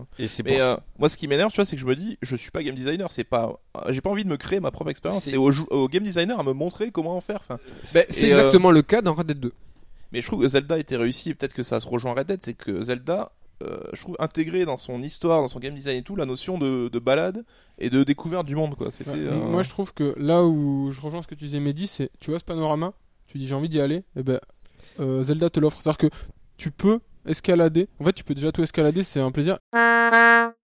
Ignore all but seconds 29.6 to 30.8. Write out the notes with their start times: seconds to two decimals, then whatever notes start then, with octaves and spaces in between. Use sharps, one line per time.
29.75 A#3
30.12 A#3